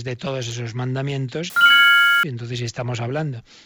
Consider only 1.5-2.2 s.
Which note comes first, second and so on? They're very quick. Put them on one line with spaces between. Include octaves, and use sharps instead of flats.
F6 F#7 C#7 G#6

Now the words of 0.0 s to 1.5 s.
de todos esos mandamientos,